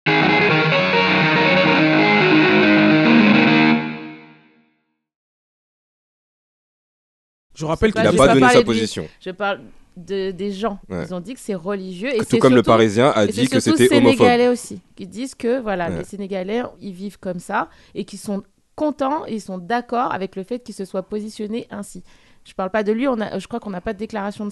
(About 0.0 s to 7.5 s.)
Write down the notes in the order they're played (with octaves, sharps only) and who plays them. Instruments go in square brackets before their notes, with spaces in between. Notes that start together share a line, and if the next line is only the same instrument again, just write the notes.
[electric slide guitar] D#3 G#4
F#2 F#4
G#4
F#2
G#4
D#3 A#4
D#3
C#5
F#2
F#2 A#4
D#3
D#3
F#2 A#4
C#5
F#2
C#5
D#3 A#4
C#4
D#3 D#4
G#2
G#4
G#2
D#3 F#4
D#3 D#4
F#4
G#2
G#2 D#4
D#3
D#3
G#2 A#3
G#2 G#3
C#4
D#3 A#3
D#3 A#3